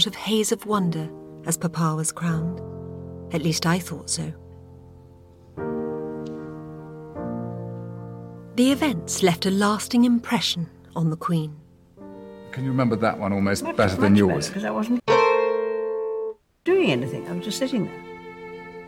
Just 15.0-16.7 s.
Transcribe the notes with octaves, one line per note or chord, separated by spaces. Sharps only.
A3 A#4 C5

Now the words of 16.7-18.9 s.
doing anything, I was just sitting there.